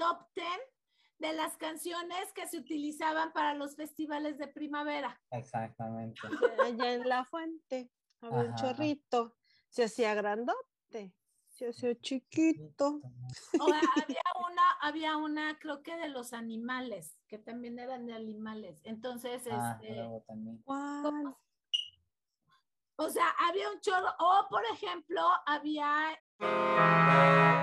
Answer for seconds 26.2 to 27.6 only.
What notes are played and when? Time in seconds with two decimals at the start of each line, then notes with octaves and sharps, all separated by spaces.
26.41 C3 F3 G#3
26.76 E3 D#5
27.07 C#3